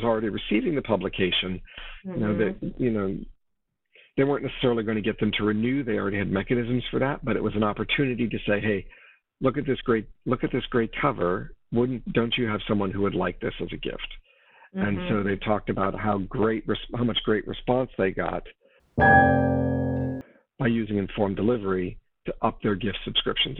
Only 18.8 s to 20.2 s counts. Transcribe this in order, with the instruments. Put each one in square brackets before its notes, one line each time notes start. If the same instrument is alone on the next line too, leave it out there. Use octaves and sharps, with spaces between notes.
[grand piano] F1 D5 G5 G#6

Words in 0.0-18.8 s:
already receiving the publication, mm-hmm. you know that mm-hmm. you know they weren't necessarily going to get them to renew. They already had mechanisms for that, but it was an opportunity to say, hey, look at this great look at this great cover. Wouldn't don't you have someone who would like this as a gift? Mm-hmm. And so mm-hmm. they talked about how great how much great response they got